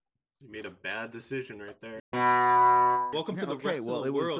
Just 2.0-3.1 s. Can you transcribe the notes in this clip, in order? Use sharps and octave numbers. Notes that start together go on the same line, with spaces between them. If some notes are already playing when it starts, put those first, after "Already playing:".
B2